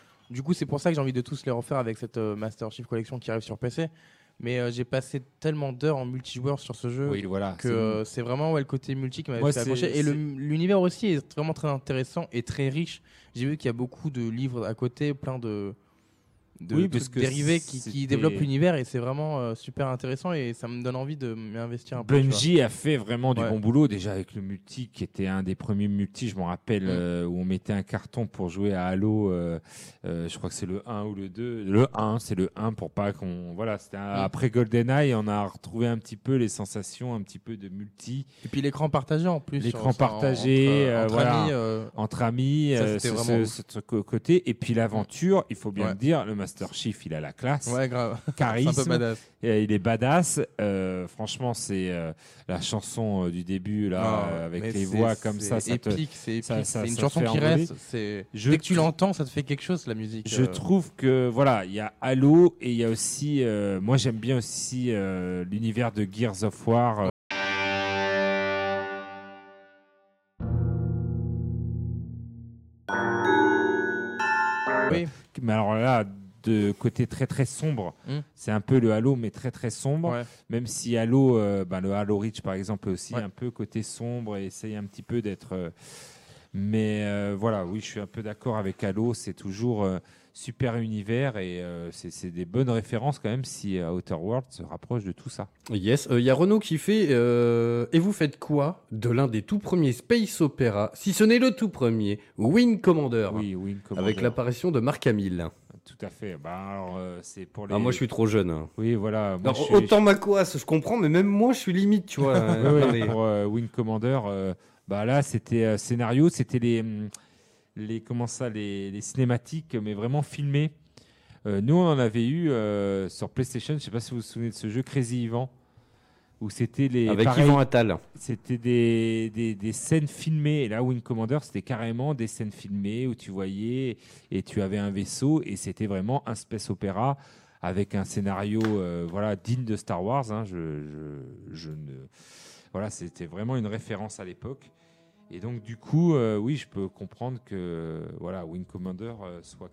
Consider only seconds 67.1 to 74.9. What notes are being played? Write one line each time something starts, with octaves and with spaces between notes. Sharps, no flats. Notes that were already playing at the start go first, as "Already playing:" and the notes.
D4 G4
E2 A#2
G2 A#2 F#6
D#4 F#4 G4 G#6
A5 C6 F6 A6 E7
C3 G#3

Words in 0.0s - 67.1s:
Du coup, c'est pour ça que j'ai envie de tous les refaire avec cette euh, Master Chief Collection qui arrive sur PC. Mais euh, j'ai passé tellement d'heures en multijoueur sur ce jeu Oui, voilà. que c'est- euh, c'est vraiment ouais, le côté multi qui m'avait Moi, fait accrocher. Et l'univers aussi est vraiment très intéressant et très riche. J'ai vu qu'il y a beaucoup de livres à côté, plein de, de Oui, parce que dérivés qui, développent l'univers et c'est vraiment euh, super intéressant et ça me donne envie de m'investir un peu. Bungie a fait vraiment du Ouais. bon boulot déjà avec le multi qui était un des premiers multi, je m'en rappelle, Mm. euh, où on mettait un carton pour jouer à Halo. euh, je crois que c'est le 1 ou le 2. Le 1, c'est le 1 pour pas qu'on. Voilà, c'était un- Mm. après GoldenEye, on a retrouvé un petit peu les sensations, un petit peu de multi Et puis l'écran partagé en plus. L'écran partagé, entre, entre voilà. amis, entre amis, Ça, euh, c'était ce, côté. Et puis l'aventure, il faut bien Ouais. le dire, le Master Chief, il a la classe. Ouais, grave. C'est un Charisme, peu badass. et il est badass. Euh, franchement, c'est euh, la chanson euh, du début là, avec les voix comme ça. C'est épique, c'est épique. C'est une chanson qui reste. Dès que tu l'entends, ça te fait quelque chose la musique. Je trouve que voilà, il y a Halo et il y a aussi, moi j'aime bien aussi l'univers de Gears of War.